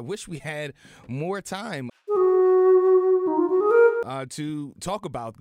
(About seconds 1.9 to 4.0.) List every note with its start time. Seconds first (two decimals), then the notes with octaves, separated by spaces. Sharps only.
2.08 G#4
2.16 F#4
3.27 D#4
3.38 F4
3.50 F#4
3.61 G#4
3.71 A#4